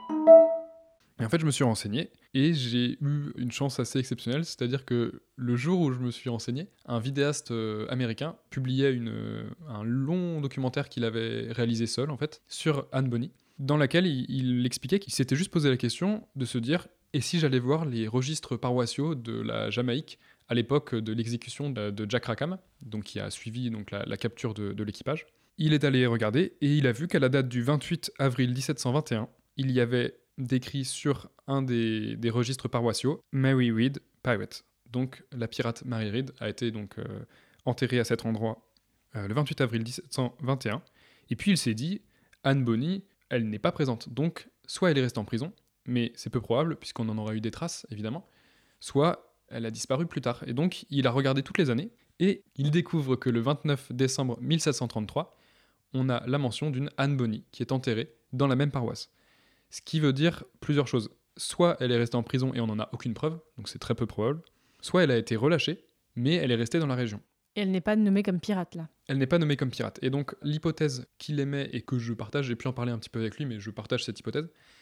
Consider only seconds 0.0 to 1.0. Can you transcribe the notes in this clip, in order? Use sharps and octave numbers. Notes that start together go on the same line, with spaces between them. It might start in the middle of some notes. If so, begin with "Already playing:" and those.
Already playing: B5
D#4
E5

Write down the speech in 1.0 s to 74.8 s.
Et en fait, je me suis renseigné et j'ai eu une chance assez exceptionnelle, c'est-à-dire que le jour où je me suis renseigné, un vidéaste euh, américain publiait euh, un long documentaire qu'il avait réalisé seul, en fait, sur Anne Bonny, dans laquelle il, il expliquait qu'il s'était juste posé la question de se dire et si j'allais voir les registres paroissiaux de la Jamaïque à l'époque de l'exécution de, Jack Rackham, donc qui a suivi la, capture de, l'équipage. Il est allé regarder et il a vu qu'à la date du 28 avril 1721, il y avait décrit sur un des, des registres paroissiaux Mary Read, pirate. Donc la pirate Mary Read a été donc euh, enterrée à cet endroit euh, le 28 avril 1721. Et puis il s'est dit, Anne Bonny, elle n'est pas présente. Donc soit elle est restée en prison, mais c'est peu probable puisqu'on en aura eu des traces évidemment, soit elle a disparu plus tard. Et donc, il a regardé toutes les années, et il découvre que le 29 décembre 1733, on a la mention d'une Anne Bonny qui est enterrée dans la même paroisse. Ce qui veut dire plusieurs choses. Soit elle est restée en prison et on n'en a aucune preuve, donc c'est très peu probable, soit elle a été relâchée, mais elle est restée dans la région. Et elle n'est pas nommée comme pirate là. Elle n'est pas nommée comme pirate. Et donc l'hypothèse qu'il émet et que je partage, j'ai pu en parler un petit peu avec lui, mais je partage cette hypothèse,